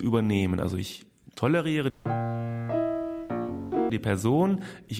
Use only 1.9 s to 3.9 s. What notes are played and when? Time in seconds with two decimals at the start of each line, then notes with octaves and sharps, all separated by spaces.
2.06 A#2 G5
2.69 E4 D#5 E5
3.30 A#1
3.48 F#1
3.72 A#3 E4 F#4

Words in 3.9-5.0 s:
die Person, ich